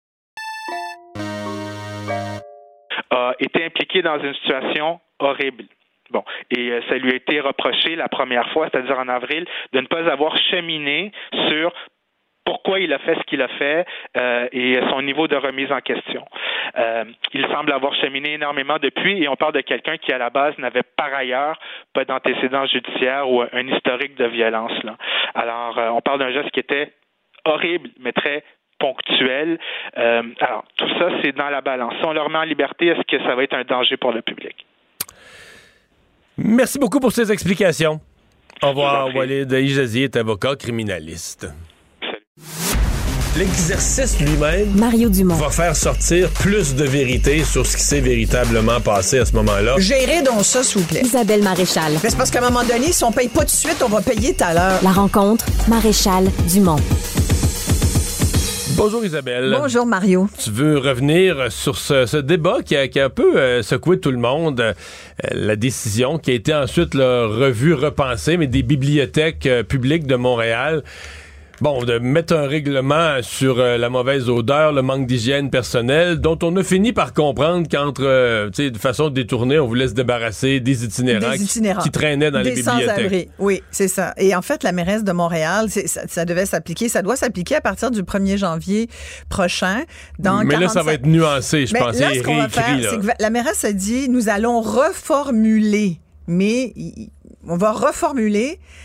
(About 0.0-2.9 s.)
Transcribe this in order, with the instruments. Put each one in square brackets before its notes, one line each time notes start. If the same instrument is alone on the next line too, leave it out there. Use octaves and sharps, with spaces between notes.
[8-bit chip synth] A5
[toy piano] F4 F5
[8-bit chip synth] G#2 D#4
[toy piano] G4
G#4 D5 F5